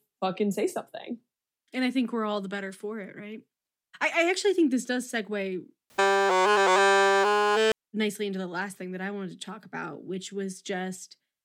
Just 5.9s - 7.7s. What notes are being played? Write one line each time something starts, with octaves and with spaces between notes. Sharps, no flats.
G3
F#3
G#3
G3
F#3
G3
G#3
A3